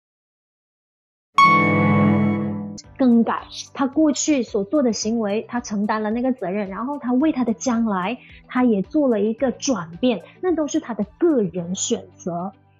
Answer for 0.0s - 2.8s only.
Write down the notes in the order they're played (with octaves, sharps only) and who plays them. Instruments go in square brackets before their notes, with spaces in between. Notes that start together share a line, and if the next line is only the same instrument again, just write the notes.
[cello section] G#2 D3 E3 [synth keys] C#6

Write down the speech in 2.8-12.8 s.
更改他过去所做的行为，他承担了那个责任，然后他为他的将来，他也做了一个转变，那都是他的个人选择。